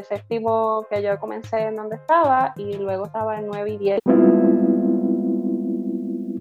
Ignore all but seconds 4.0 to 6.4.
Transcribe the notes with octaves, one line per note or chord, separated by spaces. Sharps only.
G3 G#3 B3 C4 E4 F4